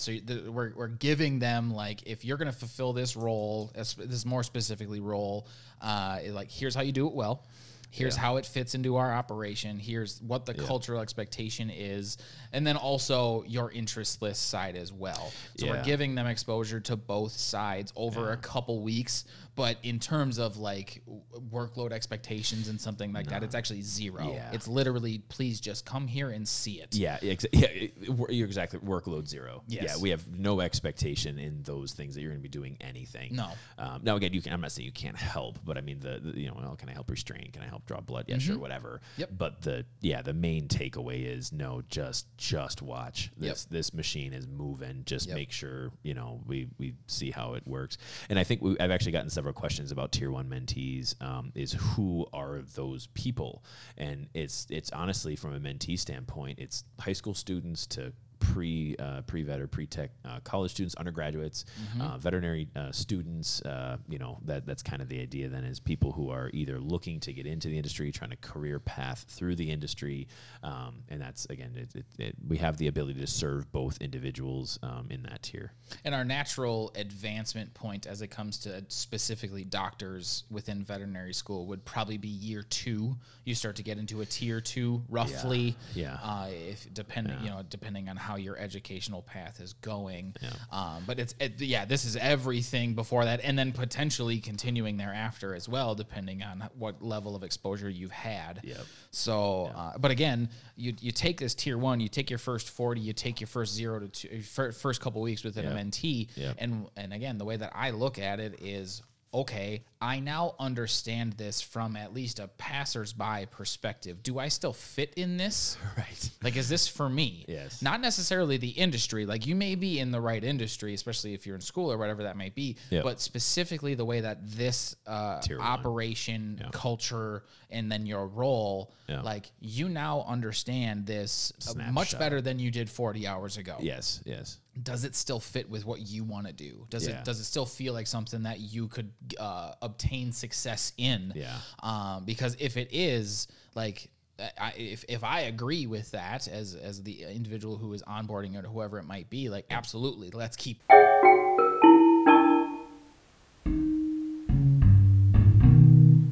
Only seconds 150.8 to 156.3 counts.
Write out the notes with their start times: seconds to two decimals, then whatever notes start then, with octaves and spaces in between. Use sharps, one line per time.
150.90 G#4 C#5 D#5 E5 F#5 G5
151.23 F#4 G5
151.58 A#4
151.82 E4 A5
152.26 D4 E4 A#4 D#5 A5 C#6
153.66 D#4
154.49 C#3
154.82 G2
155.34 A1 G2
155.60 B2 D#3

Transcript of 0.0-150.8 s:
So the, we're we're giving them like if you're gonna fulfill this role, this more specifically role. Uh, like here's how you do it well. Here's Yeah. how it fits into our operation. Here's what the cultural expectation is, and then also your interest list side as well. So we're giving them exposure to both sides over a couple weeks. But in terms of like w- workload expectations and something like that, it's actually zero. Yeah. It's literally please just come here and see it. Yeah, exa- yeah, it- you're exactly workload zero. Yes. Yeah, we have no expectation in those things that you're going to be doing anything. No. Um, now again, you can. I'm not saying you can't help, but I mean the, the you know, well, can I help restrain? Can I help draw blood? Yeah, sure, whatever. Mm-hmm. Yep. But the yeah, the main takeaway is no, just just watch this. This machine is moving. Just Yep. make sure you know we we see how it works. And I think we, I've actually gotten several questions about tier one mentees. Um, is who are those people? And it's it's honestly from a mentee standpoint, it's high school students to pre uh, pre vet or pre tech uh, college students, undergraduates, uh, veterinary uh, students. Uh, you know that that's kind of the idea. Then is people who are either looking to get into the industry, trying to career path through the industry, um, and that's again, it, it, it, we have the ability to serve both individuals um, in that tier. And our natural advancement point as it comes to specifically doctors within veterinary school would probably be year two. You start to get into a tier two, roughly. Yeah. Uh, if depending, you know, depending on how your educational path is going. Yeah. Um, but it's it, yeah, this is everything before that, and then potentially continuing thereafter as well, depending on what level of exposure you've had. Yep. So, uh, but again, you you take this tier one, you take your first forty, you take your first zero to two, fir- first couple weeks within a Yep. mentee, Yep. and and again, the way that I look at it is. Okay, I now understand this from at least a passersby perspective. Do I still fit in this? Right. Like, is this for me? Yes. Not necessarily the industry. Like, you may be in the right industry, especially if you're in school or whatever that may be. Yep. But specifically, the way that this uh, operation, culture, and then your role, Yeah. like, you now understand this uh, much better than you did 40 hours ago. Yes. Yes. Does it still fit with what you want to do? Does Yeah. it does it still feel like something that you could uh, obtain success in? Yeah. Um, because if it is like I, if, if I agree with that as as the individual who is onboarding it or whoever it might be, like absolutely, let's keep